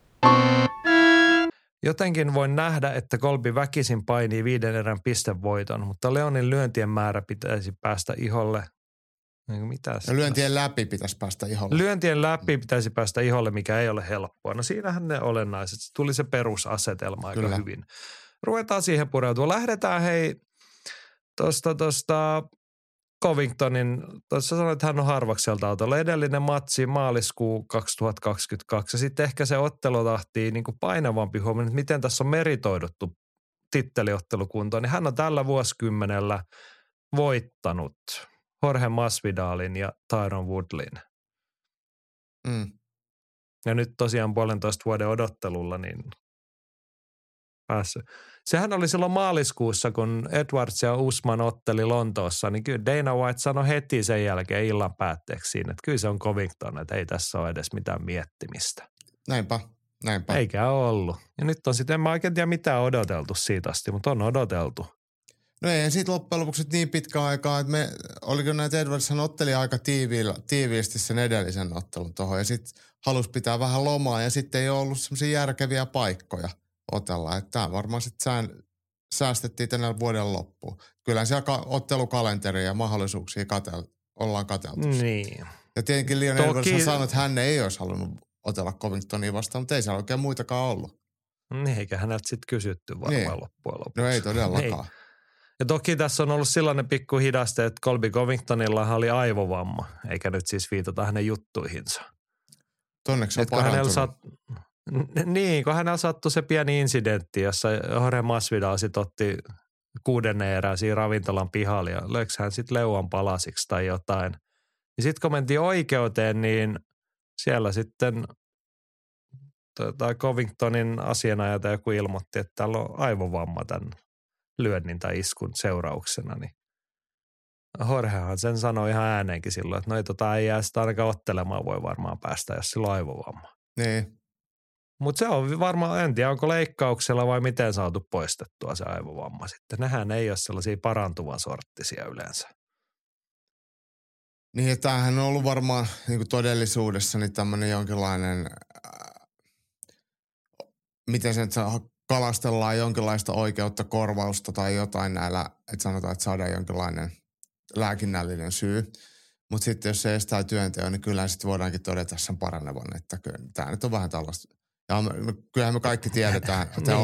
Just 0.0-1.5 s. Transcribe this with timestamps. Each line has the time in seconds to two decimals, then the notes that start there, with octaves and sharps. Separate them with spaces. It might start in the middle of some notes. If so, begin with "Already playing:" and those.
0.23 B2 C4 A5 C#6
0.86 E4 F5 G#6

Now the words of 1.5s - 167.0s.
Jotenkin voin nähdä, että Kolbi väkisin painii viiden erän pistevoiton, mutta Leonin lyöntien määrä pitäisi päästä iholle. Mitä Ja lyöntien läpi pitäisi päästä iholle. Lyöntien läpi pitäisi päästä iholle, mikä ei ole helppoa. No siinähän ne olennaiset. Se Tuli se perusasetelma aika Kyllä. hyvin. Ruvetaan siihen pureutua. Lähdetään hei tuosta tosta Covingtonin, tuossa sanoit, että hän on harvakselta autolla. Edellinen matsi maaliskuu 2022 ja sitten ehkä se ottelutahti niin kuin painavampi huomioon, että miten tässä on meritoiduttu titteliottelukuntoon. Niin hän on tällä vuosikymmenellä voittanut Jorge Masvidalin ja Tyron Woodlin. Mm. Ja nyt tosiaan puolentoista vuoden odottelulla niin päässyt. Sehän oli silloin maaliskuussa, kun Edwards ja Usman otteli Lontoossa, niin kyllä Dana White sanoi heti sen jälkeen illan päätteeksi siinä, että kyllä se on Covington, että ei tässä ole edes mitään miettimistä. Näinpä, näinpä. Eikä ole ollut. Ja nyt on sitten, en mä oikein tiedä mitään odoteltu siitä asti, mutta on odoteltu. No ei siitä loppujen lopuksi niin pitkä aikaa, että me, oliko näitä Edwardshan otteli aika tiiviillä, tiiviisti sen edellisen ottelun tuohon ja sitten halusi pitää vähän lomaa ja sitten ei ollut semmoisia järkeviä paikkoja otella. Että tämä varmaan sitten sään, säästettiin tänä vuoden loppuun. Kyllä siellä ka- ottelukalenteria ja mahdollisuuksia katel, ollaan kateltu. Niin. Ja tietenkin Leon Toki- Edwards on sanonut, että hän ei olisi halunnut otella Covingtonia vastaan, mutta ei siellä oikein muitakaan ollut. Niin, eikä häneltä sitten kysytty varmaan Niin. loppujen lopuksi. No ei todellakaan. Ja toki tässä on ollut sellainen pikku hidaste, että Colby Covingtonilla oli aivovamma, eikä nyt siis viitata hänen juttuihinsa. Onneksi on hänellä parantunut. Niin, kun hänellä sattui se pieni incidentti, jossa Jorge Masvidal sit otti kuudennen erää siinä ravintolan pihalla ja löikö hän sitten leuan palasiksi tai jotain. Ja sitten kun mentiin oikeuteen, niin siellä sitten tota, Covingtonin asianajaja joku ilmoitti, että täällä on aivovamma tämän lyönnin tai iskun seurauksena, niin Jorgehan sen sanoi ihan ääneenkin silloin, että no ei tota ei jää sitä ainakaan ottelemaan voi varmaan päästä, jos sillä on aivovamma. Niin. Mutta se on varmaan, en tiedä onko leikkauksella vai miten saatu poistettua se aivovamma sitten. Nehän ei ole sellaisia parantuvan sorttisia yleensä. Niin, ja tämähän on ollut varmaan niin todellisuudessa niin tämmöinen jonkinlainen, äh, miten se nyt kalastellaan jonkinlaista oikeutta, korvausta tai jotain näillä, että sanotaan, että saadaan jonkinlainen lääkinnällinen syy. Mutta sitten jos se estää työnteon, niin kyllä sitten voidaankin todeta sen paranevan, että kyllä tämä nyt on vähän tällaista. Ja Amer- kyllähän me kaikki tiedetään, että Niin.